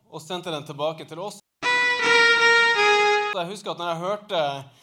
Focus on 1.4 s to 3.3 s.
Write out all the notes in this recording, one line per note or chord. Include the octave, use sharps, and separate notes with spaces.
B4
A#4
A#4
G#4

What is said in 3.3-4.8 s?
Og jeg husker at når jeg hørte